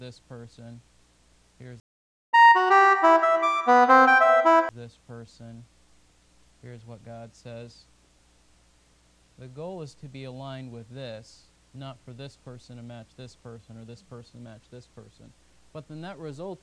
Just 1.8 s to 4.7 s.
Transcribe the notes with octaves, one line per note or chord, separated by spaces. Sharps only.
A#5
F#4
G4
E4
E5
D6
B3
C4
G5
E5
E4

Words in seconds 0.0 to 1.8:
this person. Here's